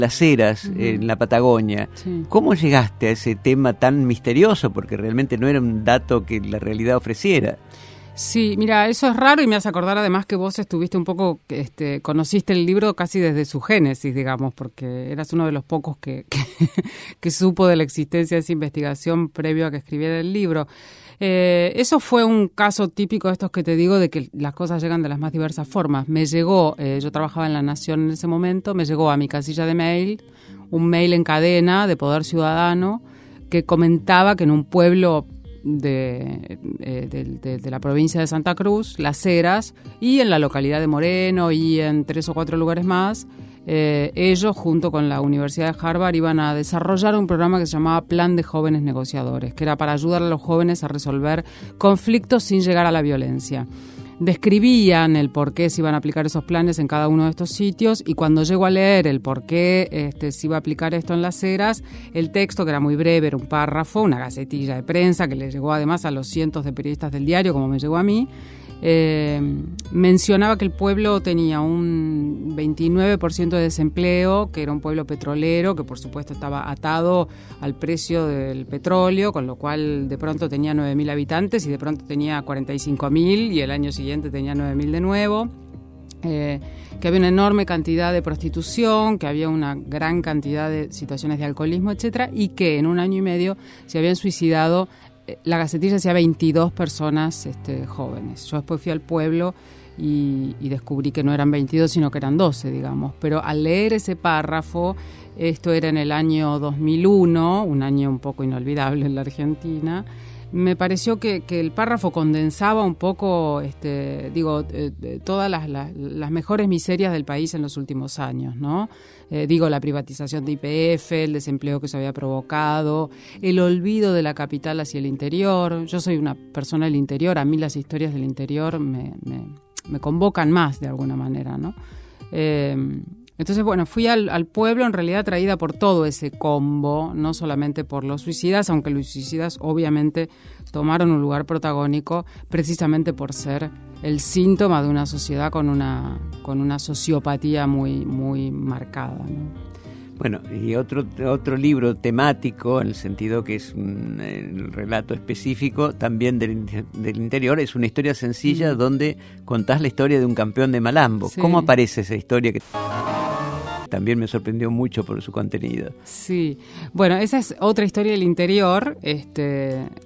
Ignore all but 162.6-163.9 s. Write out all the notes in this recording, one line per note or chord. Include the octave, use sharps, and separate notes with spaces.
G#2 C#4 D#4 G#5
A2 C4 C#4 F4 F#4
D#3 E3 G3 A3 C4 D#4
D3 C#4 A4
D#2
F4 A5 A#5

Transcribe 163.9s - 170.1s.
también me sorprendió mucho por su contenido? Sí, bueno, esa es otra historia del interior, este,